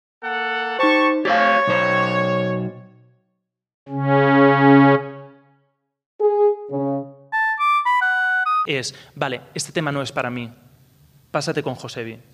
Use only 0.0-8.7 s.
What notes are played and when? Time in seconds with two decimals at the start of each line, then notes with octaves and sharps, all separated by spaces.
0.24 A#3 A4 F#5
0.79 D#4 G4 C5 A5 C#6
1.25 G4 C5 C#5 F5 A6
1.67 B1 C5
3.89 C#3 C#4
6.21 G#4
6.71 C#3
7.33 A5
7.59 D6
7.86 B5
8.01 F#5
8.46 D#6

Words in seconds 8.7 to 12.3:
es, vale, este tema no es para mí, pásate con Josebi.